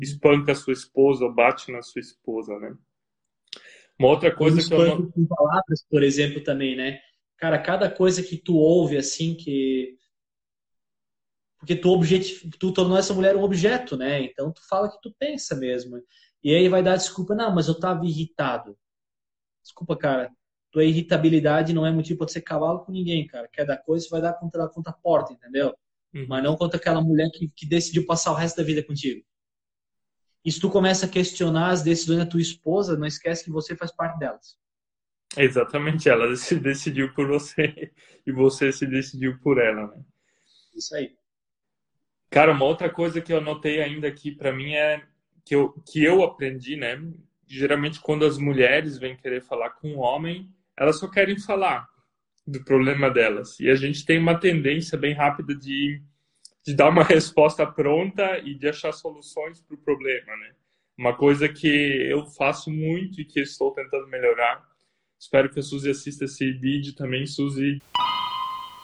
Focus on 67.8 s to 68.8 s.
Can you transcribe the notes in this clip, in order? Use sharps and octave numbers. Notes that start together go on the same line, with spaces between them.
B5
D#6
C6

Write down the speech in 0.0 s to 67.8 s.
espanca a sua esposa ou bate na sua esposa, né? Uma outra coisa que eu não... com palavras, por exemplo, também, né? Cara, cada coisa que tu ouve assim que porque tu objetivo, tu tornou essa mulher um objeto, né? Então tu fala que tu pensa mesmo. E aí vai dar desculpa, não, mas eu tava irritado. Desculpa, cara. Tua irritabilidade não é motivo para ser cavalo com ninguém, cara. Quer dar coisa, você vai dar contra, contra a porta, entendeu? Uhum. Mas não contra aquela mulher que, que decidiu passar o resto da vida contigo. E se tu começa a questionar as decisões da tua esposa, não esquece que você faz parte delas. Exatamente, ela se decidiu por você e você se decidiu por ela, né? Isso aí. Cara, uma outra coisa que eu notei ainda aqui para mim é que eu, que eu aprendi, né? Geralmente quando as mulheres vêm querer falar com um homem, elas só querem falar do problema delas. E a gente tem uma tendência bem rápida de de dar uma resposta pronta e de achar soluções para o problema, né? Uma coisa que eu faço muito e que estou tentando melhorar. Espero que a Suzy assista esse vídeo também, Suzy.